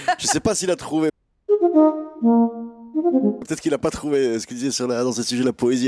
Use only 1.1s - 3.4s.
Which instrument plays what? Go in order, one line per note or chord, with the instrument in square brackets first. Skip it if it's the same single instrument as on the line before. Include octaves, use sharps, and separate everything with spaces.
[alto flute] G#4
F4
D#4
A#3
D#4
F4
C4
G#3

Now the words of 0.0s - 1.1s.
je sais pas s'il a trouvé.